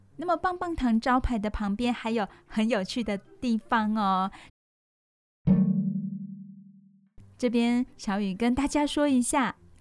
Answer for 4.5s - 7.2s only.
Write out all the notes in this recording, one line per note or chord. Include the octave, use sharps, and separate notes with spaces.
D#3 F#3 G3 A3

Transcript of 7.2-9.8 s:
这边小雨跟大家说一下，